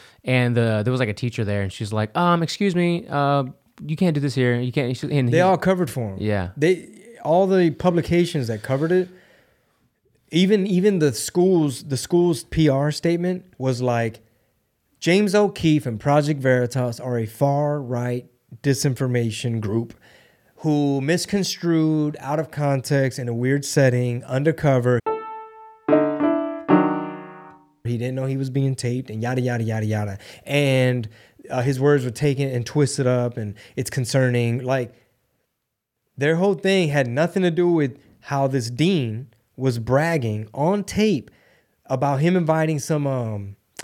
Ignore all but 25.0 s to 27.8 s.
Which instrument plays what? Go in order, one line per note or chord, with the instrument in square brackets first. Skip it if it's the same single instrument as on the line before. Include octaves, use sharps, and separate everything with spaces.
[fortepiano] A4
D3 D#4
D4 E4
D#3 F#3 D4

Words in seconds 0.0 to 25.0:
And uh, there was like a teacher there, and she's like, "Um, excuse me, uh, you can't do this here. You can't." And They he- all covered for him. Yeah. They all the publications that covered it, even even the schools, the school's PR statement was like James O'Keefe and Project Veritas are a far right disinformation group who misconstrued out of context in a weird setting, undercover.